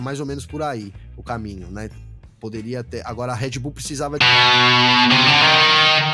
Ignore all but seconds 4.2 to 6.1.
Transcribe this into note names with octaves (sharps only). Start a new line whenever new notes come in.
B2
C3
D3
D#3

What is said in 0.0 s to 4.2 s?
mais ou menos por aí o caminho, né? Poderia ter. Agora a Red Bull precisava